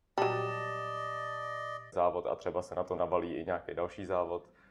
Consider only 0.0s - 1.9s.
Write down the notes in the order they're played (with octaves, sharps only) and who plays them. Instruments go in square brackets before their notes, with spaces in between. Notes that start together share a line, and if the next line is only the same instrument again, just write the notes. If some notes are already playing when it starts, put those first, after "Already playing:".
[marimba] A#2 G4 [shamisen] F#3 G3 [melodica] D5 D#5 [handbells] A5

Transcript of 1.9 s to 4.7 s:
závod a třeba se na to nabalí i nějaký další závod.